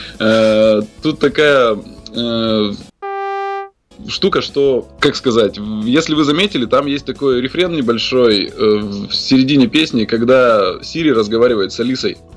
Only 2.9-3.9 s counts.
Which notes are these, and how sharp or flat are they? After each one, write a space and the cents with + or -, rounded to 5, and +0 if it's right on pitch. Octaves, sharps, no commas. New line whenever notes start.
G4 +10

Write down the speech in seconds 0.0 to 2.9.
э, тут такая э,